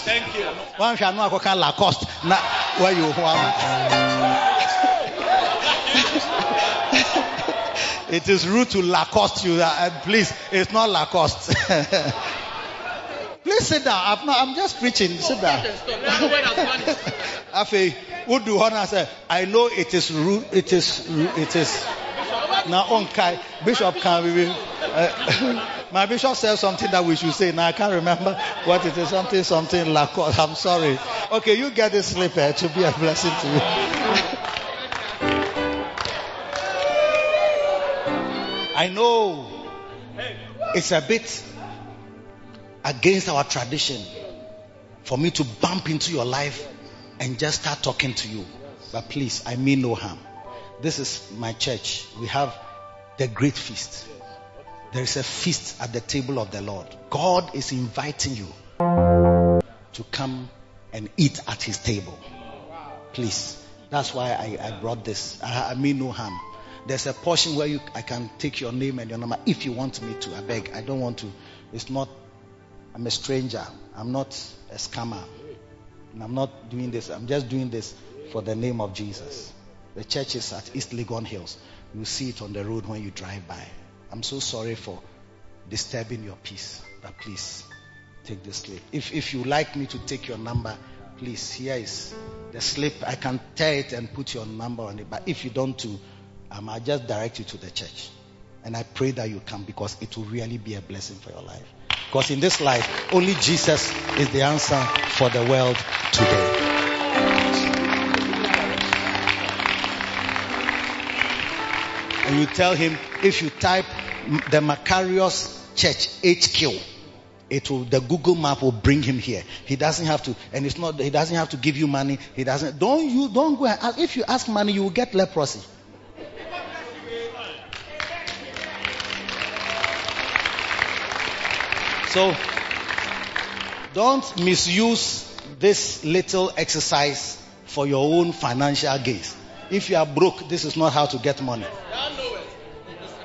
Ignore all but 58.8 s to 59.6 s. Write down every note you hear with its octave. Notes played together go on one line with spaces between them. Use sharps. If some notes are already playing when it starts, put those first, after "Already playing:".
Already playing: F3
F2
F2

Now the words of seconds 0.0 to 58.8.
Thank you. One shall know can Lacoste. Na where you It is rude to Lacoste you. Uh, please, it's not Lacoste. please sit down. I'm, not, I'm just preaching. Sit down. Afe, who do honor say, I know it is rude. It is. It is. Now, onkai Bishop can we? Uh, my bishop said something that we should say. Now I can't remember what it is. Something, something Lacoste. I'm sorry. Okay, you get this slipper to be a blessing to you. I know it's a bit against our tradition for me to bump into your life and just start talking to you. But please, I mean no harm. This is my church. We have the great feast. There is a feast at the table of the Lord. God is inviting you